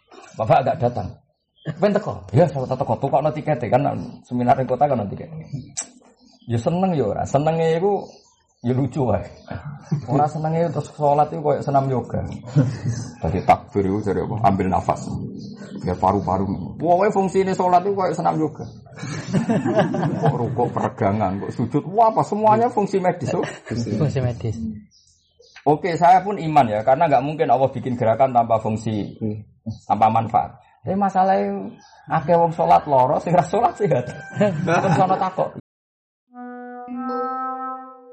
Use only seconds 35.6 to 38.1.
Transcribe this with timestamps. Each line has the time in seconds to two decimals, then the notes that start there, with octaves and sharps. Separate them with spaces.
36.30 B3
36.88 B3 C4
37.09 B4